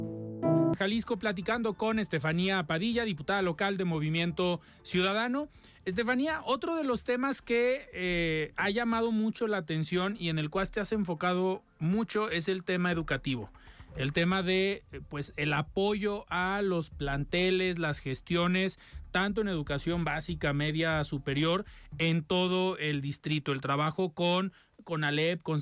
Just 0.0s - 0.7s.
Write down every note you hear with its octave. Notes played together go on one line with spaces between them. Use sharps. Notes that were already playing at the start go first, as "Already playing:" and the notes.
Already playing: A2 E3
C3 D#3 E4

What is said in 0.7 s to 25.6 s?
Jalisco platicando con Estefanía Padilla, diputada local de Movimiento Ciudadano. Estefanía, otro de los temas que eh, ha llamado mucho la atención y en el cual te has enfocado mucho es el tema educativo el tema de pues el apoyo a los planteles, las gestiones, tanto en educación básica, media, superior, en todo el distrito, el trabajo con con Alep, con